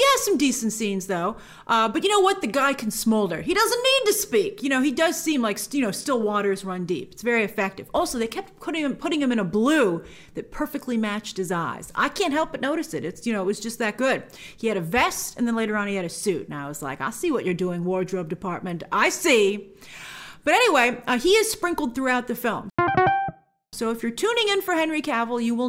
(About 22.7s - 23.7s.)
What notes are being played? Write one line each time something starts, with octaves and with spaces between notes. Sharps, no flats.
F4
G5
F#4
G5